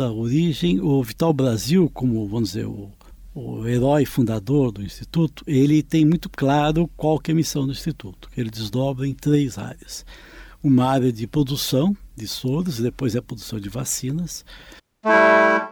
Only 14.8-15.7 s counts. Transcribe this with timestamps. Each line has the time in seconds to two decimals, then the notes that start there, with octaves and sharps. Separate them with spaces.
15.05 A3
15.09 E4
15.13 G3